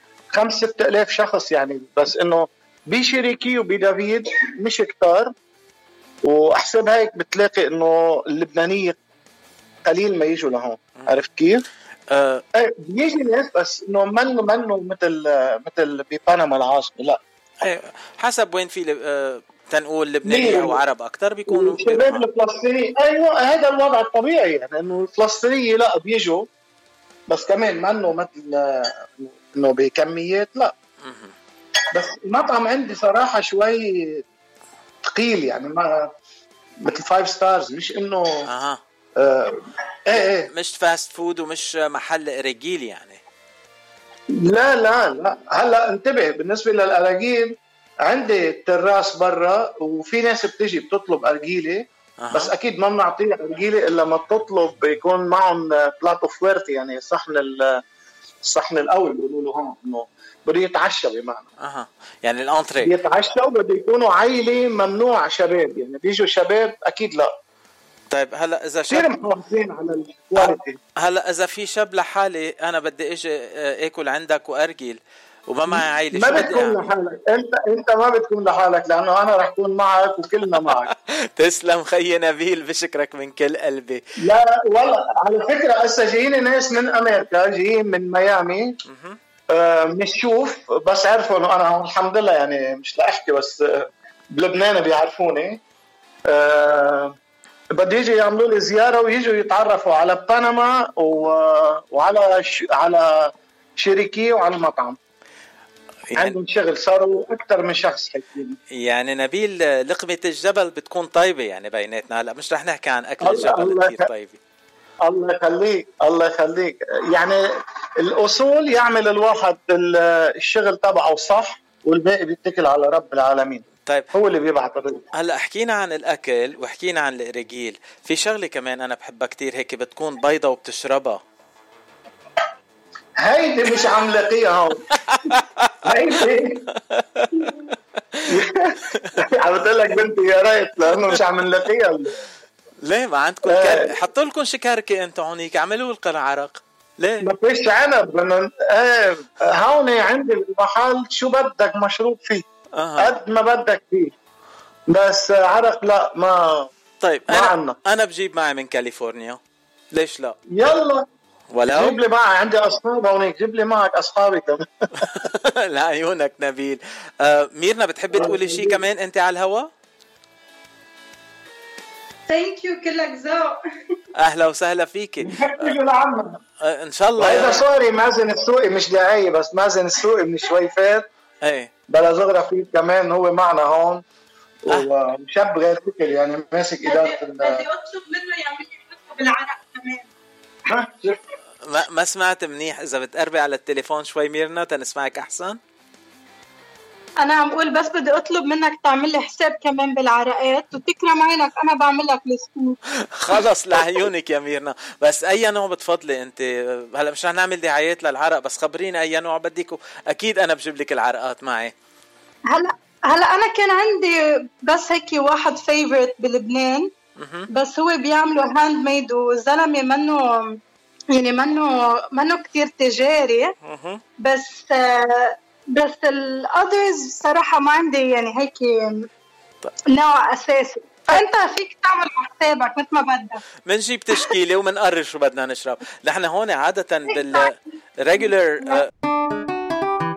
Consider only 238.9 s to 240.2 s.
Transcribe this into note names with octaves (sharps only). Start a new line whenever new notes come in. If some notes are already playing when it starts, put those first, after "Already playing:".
D4
G#3
F#4
E4
G4
E3